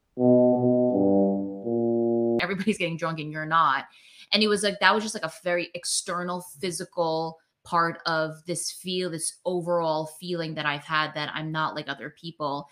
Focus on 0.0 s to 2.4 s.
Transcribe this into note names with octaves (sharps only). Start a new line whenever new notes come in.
B2
B2
G2
A#2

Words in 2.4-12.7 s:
everybody's getting drunk and you're not. And it was like, that was just like a very external, physical part of this feel, this overall feeling that I've had that I'm not like other people.